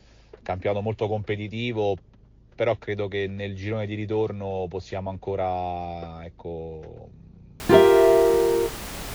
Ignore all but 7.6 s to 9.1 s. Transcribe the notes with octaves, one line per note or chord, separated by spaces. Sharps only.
F4 G4 A#4 E5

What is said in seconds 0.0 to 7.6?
campionato molto competitivo, però credo che nel girone di ritorno possiamo ancora ecco,